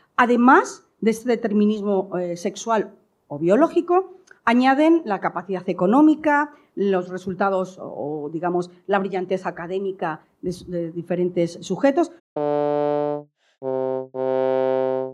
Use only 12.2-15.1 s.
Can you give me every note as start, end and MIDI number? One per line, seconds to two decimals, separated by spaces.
12.37 13.17 50
13.63 14.00 48
14.16 15.07 48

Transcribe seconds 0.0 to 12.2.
Además de este determinismo eh, sexual o biológico, añaden la capacidad económica, los resultados o, digamos, la brillantez académica de, diferentes sujetos.